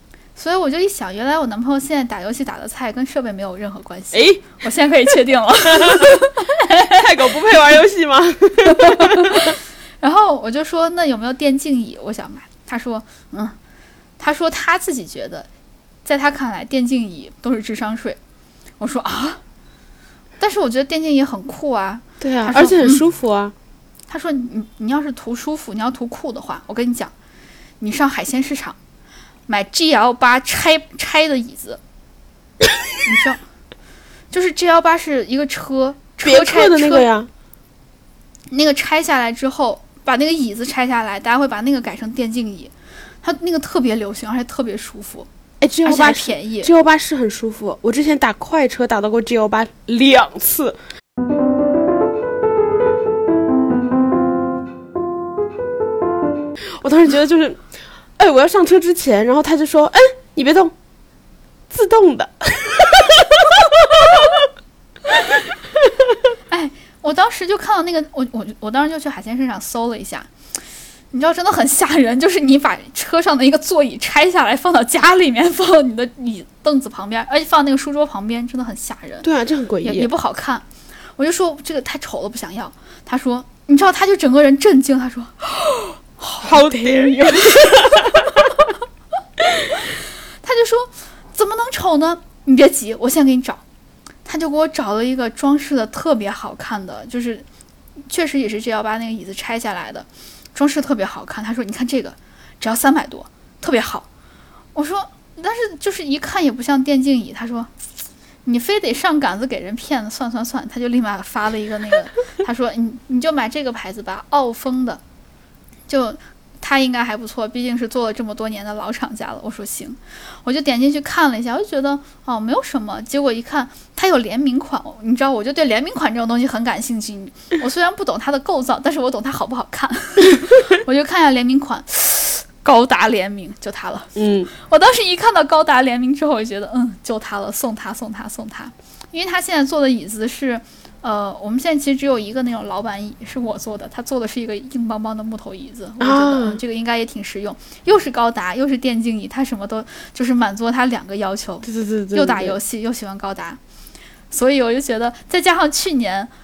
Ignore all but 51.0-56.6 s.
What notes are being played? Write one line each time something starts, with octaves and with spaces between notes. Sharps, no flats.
B3
D4
C4
D4
E4
F4
A4
B4
A4
G#4
G#4
B4
A4
A4
E4
C4
B3
C4
F4
F4
G#4
B4
A4
F4
D4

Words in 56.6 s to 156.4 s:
我当时觉得就是，哎，我要上车之前，然后他就说，哎，你别动，自动的。哎，我当时就看到那个，我我我当时就去海鲜市场搜了一下，你知道真的很吓人，就是你把车上的一个座椅拆下来放到家里面，放到你的椅凳子旁边，而且放那个书桌旁边，真的很吓人。对啊，这很诡异，也不好看。我就说这个太丑了，不想要。他说，你知道，他就整个人震惊，他说，好甜呀。他就说，怎么能丑呢？你别急，我先给你找。他就给我找了一个装饰的特别好看的，就是 确实也是 G 幺八那个椅子拆下来的，装饰特别好看。他说：“你看这个，只要三百多，特别好。”我说：“但是就是一看也不像电竞椅。”他说：“你非得上杆子给人骗子，算算算。”他就立马发了一个那个，他说：“你你就买这个牌子吧，奥风的，就。”他应该还不错，毕竟是做了这么多年的老厂家了。我说行，我就点进去看了一下，我就觉得哦没有什么。结果一看，它有联名款，你知道，我就对联名款这种东西很感兴趣。我虽然不懂它的构造，但是我懂它好不好看。我就看一下联名款，高达联名就它了。嗯，我当时一看到高达联名之后，我就觉得嗯就它了，送它送它送它，因为它现在做的椅子是。呃，我们现在其实只有一个那种老板椅是我做的，他做的是一个硬邦邦的木头椅子，我觉得这个应该也挺实用，又是高达又是电竞椅，他什么都就是满足他两个要求，对对对对，又打游戏又喜欢高达，所以我就觉得再加上去年